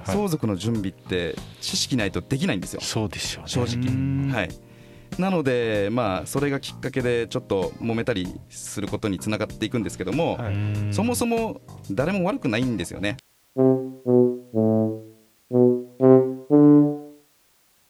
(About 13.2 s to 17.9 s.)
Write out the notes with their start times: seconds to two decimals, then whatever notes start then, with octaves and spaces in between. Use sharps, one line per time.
13.57 C3
14.06 B2
14.55 A2
15.52 B2
16.01 C3
16.51 D3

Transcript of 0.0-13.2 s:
相続の準備って知識ないとできないんですよ。そうですよね。正直。うん。はいなのでまあそれがきっかけでちょっと揉めたりすることにつながっていくんですけども、はい。そもそも誰も悪くないんですよね。